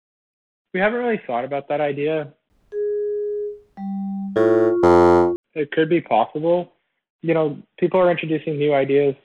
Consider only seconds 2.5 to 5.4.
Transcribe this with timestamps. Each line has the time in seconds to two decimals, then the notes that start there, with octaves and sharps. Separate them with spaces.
2.72 G#4
3.77 G3
4.36 A2 F4 C#6
4.82 F2